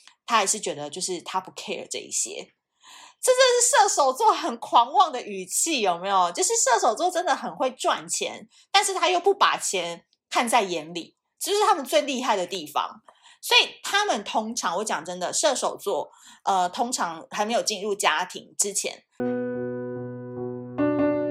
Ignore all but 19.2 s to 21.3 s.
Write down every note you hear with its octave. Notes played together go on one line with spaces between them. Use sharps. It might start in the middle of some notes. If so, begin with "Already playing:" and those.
Already playing: B2 B3
B2
B2
B2
B2 D4
D4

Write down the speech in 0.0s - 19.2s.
他还是觉得就是他不 care 这一些。这真是射手座很狂妄的语气，有没有？就是射手座真的很会赚钱，但是他又不把钱看在眼里，这是他们最厉害的地方。所以他们通常，我讲真的，射手座，呃，通常还没有进入家庭之前，